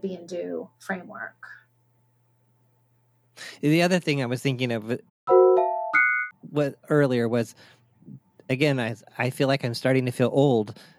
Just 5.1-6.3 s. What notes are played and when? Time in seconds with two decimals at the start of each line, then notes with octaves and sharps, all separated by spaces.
5.27 F#4 A#4 C5 F#5 B5 E6
5.56 E5 F5 A5
5.93 D#6 F6 F#6 C7 C#7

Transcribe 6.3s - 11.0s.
what earlier was again I I feel like I'm starting to feel old